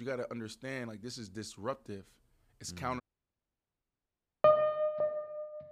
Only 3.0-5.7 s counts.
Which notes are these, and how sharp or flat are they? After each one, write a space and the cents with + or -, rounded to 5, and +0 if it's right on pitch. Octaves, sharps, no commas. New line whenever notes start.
D#5 -30
D#5 -45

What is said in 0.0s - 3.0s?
You got to understand, like this is disruptive. It's mm-hmm.